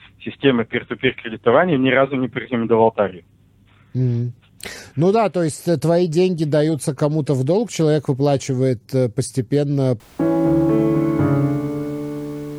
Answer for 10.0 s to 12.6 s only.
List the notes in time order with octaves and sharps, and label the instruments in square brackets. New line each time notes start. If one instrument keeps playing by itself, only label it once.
[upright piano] E3 [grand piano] C#4
[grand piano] D2
A3
D3
[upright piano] C#3 [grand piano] D4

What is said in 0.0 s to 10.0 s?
системы peer-to-peer кредитования ни разу не порекомендовал Тарию. Mm-hmm. Ну да, то есть э, твои деньги даются кому-то в долг, человек выплачивает э, постепенно